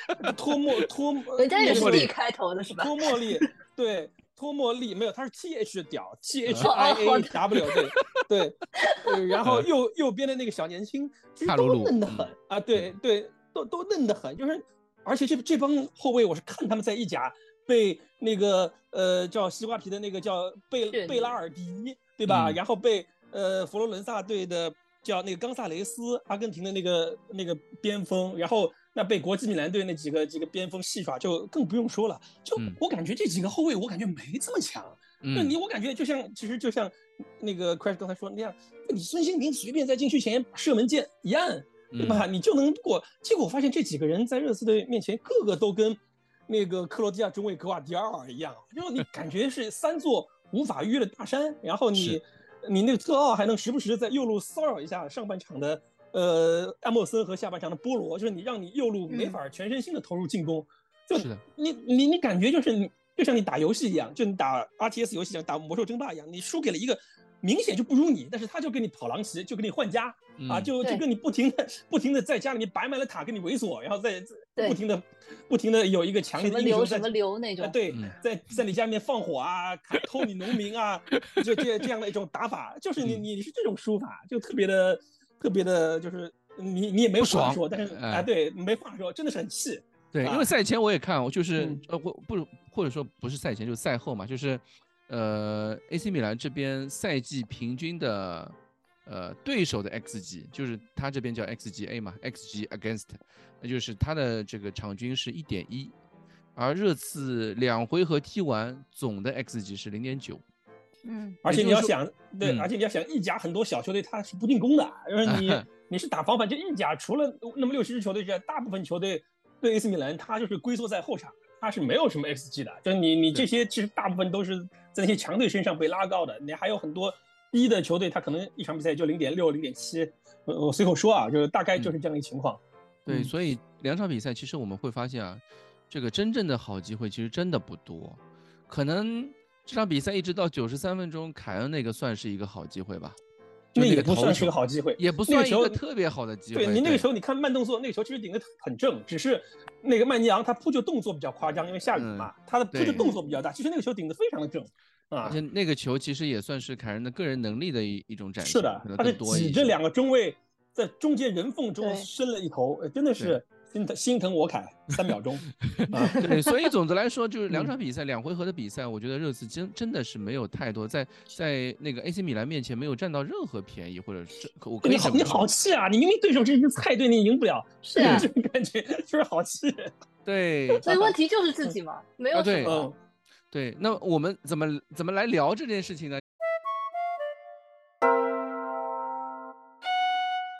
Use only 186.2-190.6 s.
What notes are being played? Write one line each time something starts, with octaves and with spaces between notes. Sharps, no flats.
E5
C#6
F5
D5
C4 A#4 E5
F#5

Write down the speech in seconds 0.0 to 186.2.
托莫托，人家也是 D 开头的是吧？托莫利，对，托莫利没有，他是 TH 的屌，T H I A W，对 对对，然后右右边的那个小年轻，其实都嫩得很啊，对对，都都嫩得很，就是。而且这这帮后卫，我是看他们在意甲被那个呃叫西瓜皮的那个叫贝贝拉尔迪，对吧？然后被呃佛罗伦萨队的叫那个冈萨雷斯，阿根廷的那个那个边锋，然后那被国际米兰队那几个几个边锋戏耍，就更不用说了。就我感觉这几个后卫，我感觉没这么强。那你我感觉就像其实就像 那个 Crash 刚才说那样，你孙兴民随便在禁区前射门键一按。对吧？你就能过。结果我发现这几个人在热刺队面前，个个都跟那个克罗地亚中卫格瓦迪奥尔一样，就你感觉是三座无法逾越的大山。然后你，你那个特奥还能时不时在右路骚扰一下上半场的呃艾莫森和下半场的波罗，就是你让你右路没法全身心的投入进攻。就是，你你你感觉就是你就像你打游戏一样，就你打 R T S 游戏一样，打魔兽争霸一样，你输给了一个。明显就不如你，但是他就跟你跑狼骑，就跟你换家啊，就就跟你不停的 不停的在家里面摆满了塔，跟你猥琐，然后再不停的不停的有一个强烈的英雄在什么流那种，对，在在你家里面放火啊，偷你农民啊，就这这样的一种打法，就是你你是这种输法，就特别的特别的，就是你你也没话说，但是啊对，没话说，真的是很气。对，因为赛前我也看，我就是呃或不或者说不是赛前就是赛后嘛，就是。呃，AC 米兰这边赛季平均的，呃，对手的 xG 就是他这边叫 xGA 嘛，xG against，那就是他的这个场均是一点一，而热刺两回合踢完总的 xG 是零点九。嗯，而且你要想，对，而且你要想意甲很多小球队他是不进攻的，就是你你是打防反，就意甲除了那么六七支球队之外，大部分球队 对 AC 米兰他就是龟缩在后场。他是没有什么 xG 的，就是你你这些其实大部分都是 在那些强队身上被拉高的，你还有很多低的球队，他可能一场比赛就零点六、零点七。我随口说啊，就是大概就是这样一个情况。对，所以两场比赛其实我们会发现啊，这个真正的好机会其实真的不多，可能这场比赛一直到九十三分钟，凯恩那个算是一个好机会吧。那也不算是个好机会，也不算一个特别好的机会。对你那个时候，你看慢动作，那个球其实顶的很正，只是那个曼尼昂他扑救动作比较夸张，因为下雨嘛，他的扑救动作比较大。其实那个球顶的非常的正啊，而且那个球其实也算是凯恩的个人能力的一一种展示。是的，他是挤着两个中卫在中间人缝中伸了一头，真的是。心疼心疼我凯三秒钟，对，所以总的来说就是两场比赛两回合的比赛，我觉得热刺真真的是没有太多在 在那个 AC 米兰面前没有占到任何便宜，或者是我你好你好气啊！你明明对手是一支菜队，你赢不了，是啊，这 种感觉就是好气。对，所以问题就是自己嘛，没有什么。对，那我们怎么怎么来聊这件事情呢？